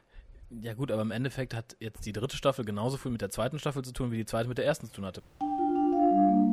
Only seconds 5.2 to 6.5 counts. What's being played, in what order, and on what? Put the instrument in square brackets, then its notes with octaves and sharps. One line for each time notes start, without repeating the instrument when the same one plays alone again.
[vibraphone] D4 G5
F4
D4
D4 F5
G3
A#3